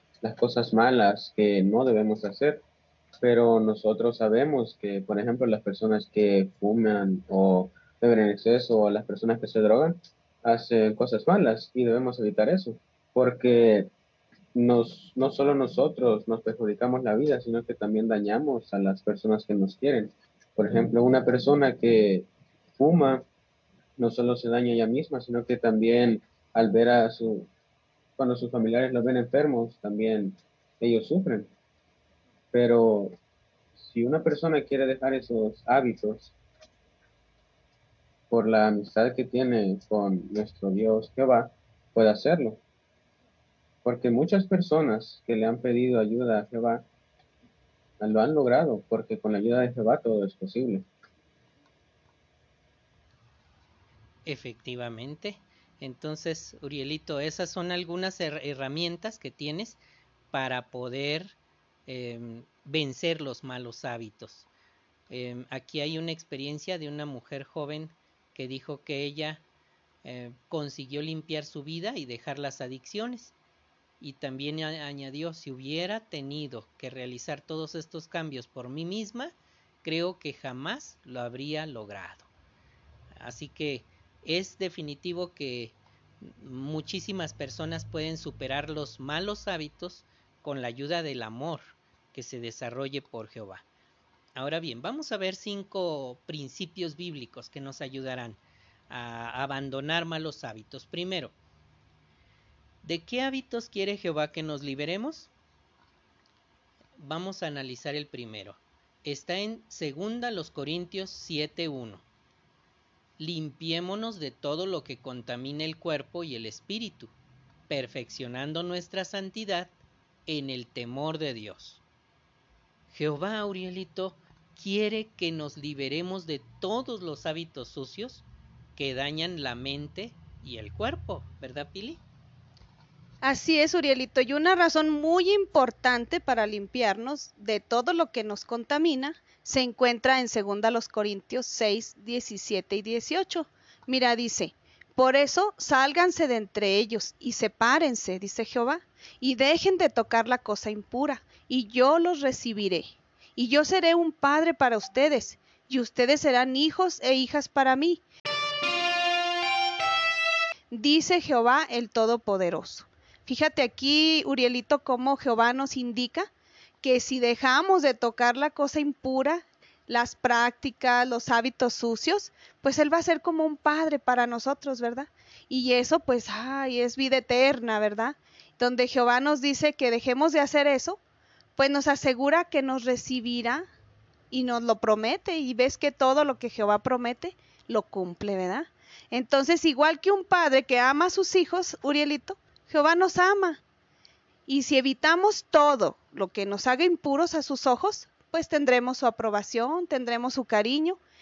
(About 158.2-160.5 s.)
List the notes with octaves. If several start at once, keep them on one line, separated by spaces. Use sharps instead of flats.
D5
F4
G5
E5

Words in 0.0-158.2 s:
las cosas malas que no debemos hacer, pero nosotros sabemos que, por ejemplo, las personas que fuman o beben en exceso o las personas que se drogan hacen cosas malas y debemos evitar eso, porque nos, no solo nosotros nos perjudicamos la vida, sino que también dañamos a las personas que nos quieren. Por ejemplo, una persona que fuma no solo se daña ella misma, sino que también al ver a su, cuando sus familiares los ven enfermos, también ellos sufren. Pero si una persona quiere dejar esos hábitos por la amistad que tiene con nuestro Dios Jehová, puede hacerlo. Porque muchas personas que le han pedido ayuda a Jehová lo han logrado, porque con la ayuda de Jehová todo es posible. Efectivamente. Entonces, Urielito, esas son algunas herramientas que tienes para poder Em, vencer los malos hábitos. Em, aquí hay una experiencia de una mujer joven que dijo que ella eh, consiguió limpiar su vida y dejar las adicciones. Y también añadió, si hubiera tenido que realizar todos estos cambios por mí misma, creo que jamás lo habría logrado. Así que es definitivo que muchísimas personas pueden superar los malos hábitos con la ayuda del amor que se desarrolle por Jehová. Ahora bien, vamos a ver cinco principios bíblicos que nos ayudarán a abandonar malos hábitos. Primero, ¿de qué hábitos quiere Jehová que nos liberemos? Vamos a analizar el primero. Está en 2 los Corintios 7:1. Limpiémonos de todo lo que contamine el cuerpo y el espíritu, perfeccionando nuestra santidad en el temor de Dios. Jehová, Aurielito, quiere que nos liberemos de todos los hábitos sucios que dañan la mente y el cuerpo, ¿verdad, Pili? Así es, Urielito, y una razón muy importante para limpiarnos de todo lo que nos contamina se encuentra en 2 Corintios 6, 17 y 18. Mira, dice, por eso sálganse de entre ellos y sepárense, dice Jehová, y dejen de tocar la cosa impura, y yo los recibiré. Y yo seré un padre para ustedes, y ustedes serán hijos e hijas para mí,